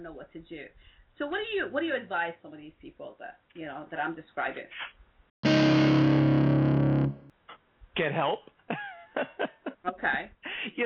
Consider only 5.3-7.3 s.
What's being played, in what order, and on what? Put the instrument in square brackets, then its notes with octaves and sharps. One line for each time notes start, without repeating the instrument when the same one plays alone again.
[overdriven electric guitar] C#2 D#4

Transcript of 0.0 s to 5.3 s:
know what to do. So what do you what do you advise some of these people that you know that I'm describing?